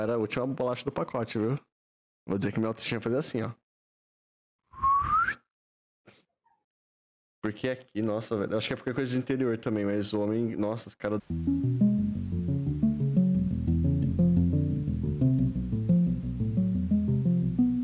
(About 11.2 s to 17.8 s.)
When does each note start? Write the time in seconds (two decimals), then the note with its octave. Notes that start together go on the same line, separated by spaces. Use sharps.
11.30 E2
11.47 C#4
11.63 B2
11.81 G#3
11.98 F#1
12.15 F#1
12.32 F2
12.48 C#3
12.66 D2
12.83 A3
13.00 C#3
13.16 F#3
13.34 E1
13.51 E1
13.67 E2
13.84 C#3
14.02 F1
14.19 F3
14.36 F2
14.53 D3
14.70 E1
14.87 E1
15.03 D2
15.21 C3
15.38 B1
15.55 B1
15.72 A2
15.89 F3
16.06 B1
16.23 B1
16.40 A2
16.57 F#3
16.74 E2
16.91 G#3
17.08 C3
17.25 F3
17.42 B1
17.59 B3